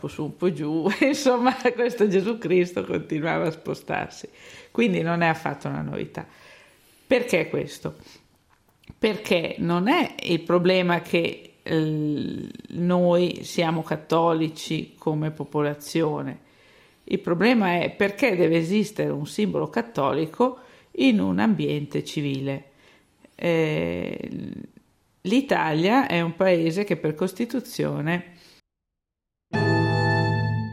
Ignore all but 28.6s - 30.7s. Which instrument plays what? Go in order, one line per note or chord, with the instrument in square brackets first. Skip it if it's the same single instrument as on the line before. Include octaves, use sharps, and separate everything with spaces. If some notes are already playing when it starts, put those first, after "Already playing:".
[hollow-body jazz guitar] D#2 A2 G#4 [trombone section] E3 [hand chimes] A3 G4 [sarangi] A5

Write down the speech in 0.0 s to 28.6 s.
po' su, un po' giù, insomma questo Gesù Cristo continuava a spostarsi. Quindi non è affatto una novità. Perché questo? Perché non è il problema che eh, noi siamo cattolici come popolazione, il problema è perché deve esistere un simbolo cattolico in un ambiente civile. Eh, L'Italia è un paese che per Costituzione